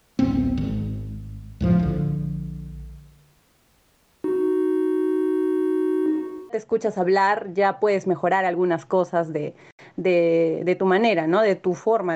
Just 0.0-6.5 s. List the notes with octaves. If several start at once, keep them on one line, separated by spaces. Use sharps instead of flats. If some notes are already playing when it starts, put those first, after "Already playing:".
D1 A1 B3 C4
G#1
C#2 A2 F3
A#1 D3
D#4 F#4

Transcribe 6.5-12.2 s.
te escuchas hablar ya puedes mejorar algunas cosas de, de, de tu manera, ¿no? De tu forma